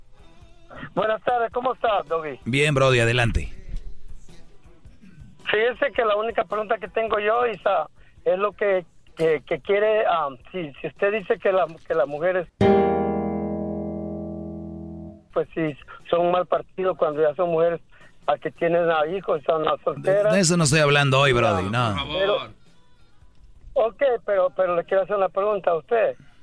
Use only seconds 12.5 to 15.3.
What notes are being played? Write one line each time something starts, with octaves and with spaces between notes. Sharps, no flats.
E2 G3 G#3 A#3 D#5 F5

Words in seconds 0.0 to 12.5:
Buenas tardes, ¿cómo estás, Doggy? Bien, Brody, adelante. Fíjese que la única pregunta que tengo yo, Isa, es lo que, que, quiere, um, si, si usted dice que, la, que las mujeres,